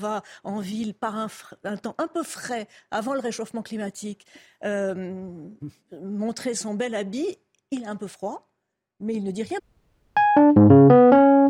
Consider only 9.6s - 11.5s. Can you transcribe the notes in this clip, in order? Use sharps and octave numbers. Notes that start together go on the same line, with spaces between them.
G#5
D4
G#2
C#3
B3
C#4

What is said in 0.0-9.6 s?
va en ville par un, temps un peu frais, avant le réchauffement climatique, montrer son bel habit, il est un peu froid, mais il ne dit rien,